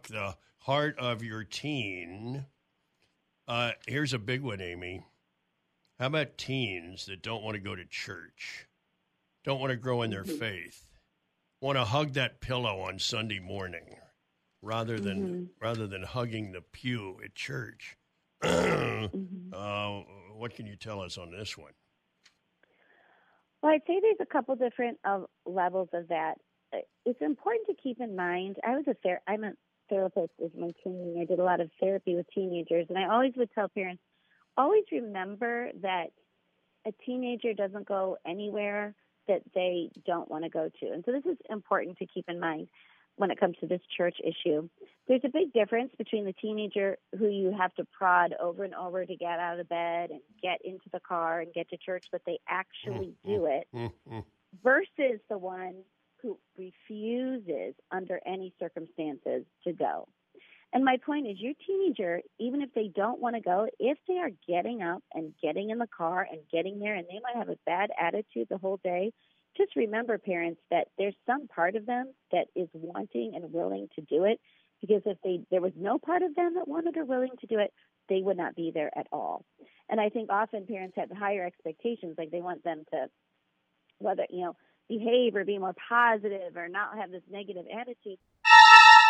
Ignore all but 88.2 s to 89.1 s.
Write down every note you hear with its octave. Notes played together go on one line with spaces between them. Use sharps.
A5 A#5 E6 A#6